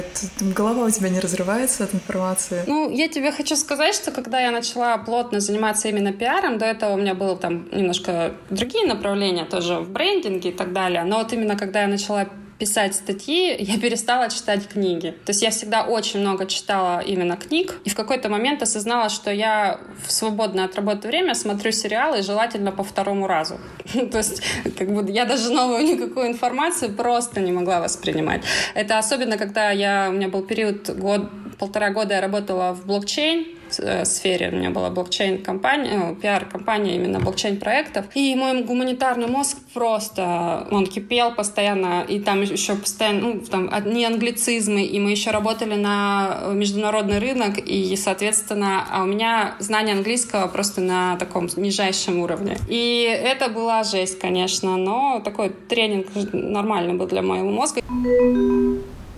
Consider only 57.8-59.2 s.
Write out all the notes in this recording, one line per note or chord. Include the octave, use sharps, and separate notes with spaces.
B3
B4
B3
G4
B3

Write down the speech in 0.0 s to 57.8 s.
Это, голова у тебя не разрывается от информации? Ну, я тебе хочу сказать, что когда я начала плотно заниматься именно пиаром, до этого у меня было там немножко другие направления, тоже в брендинге и так далее. Но вот именно когда я начала писать статьи, я перестала читать книги. То есть я всегда очень много читала именно книг, и в какой-то момент осознала, что я в свободное от работы время смотрю сериалы, желательно по второму разу. То есть как бы я даже новую никакую информацию просто не могла воспринимать. Это особенно, когда я, у меня был период год, полтора года я работала в блокчейн, сфере. У меня была блокчейн-компания, э, пиар-компания именно блокчейн-проектов. И мой гуманитарный мозг просто, он кипел постоянно, и там еще постоянно, ну, там одни англицизмы, и мы еще работали на международный рынок, и, соответственно, а у меня знание английского просто на таком нижайшем уровне. И это была жесть, конечно, но такой тренинг нормальный был для моего мозга.